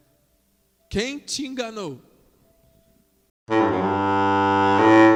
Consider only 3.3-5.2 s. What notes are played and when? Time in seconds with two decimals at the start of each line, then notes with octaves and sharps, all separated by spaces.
3.50 A2
3.60 G2
3.70 F#2
3.81 G2
4.78 A2